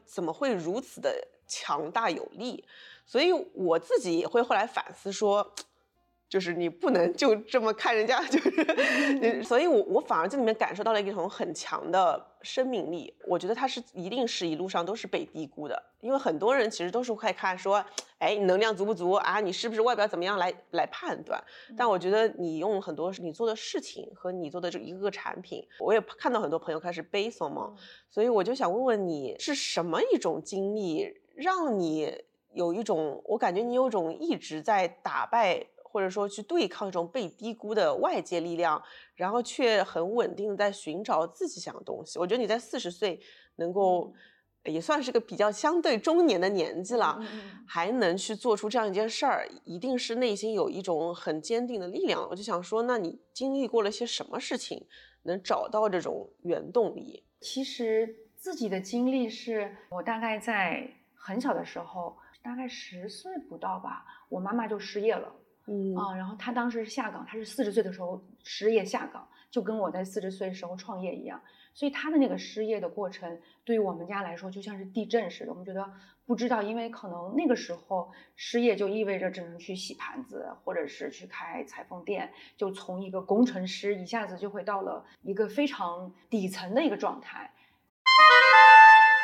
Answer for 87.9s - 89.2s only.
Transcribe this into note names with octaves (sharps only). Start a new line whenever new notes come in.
C6
D#5
B4
C5
A5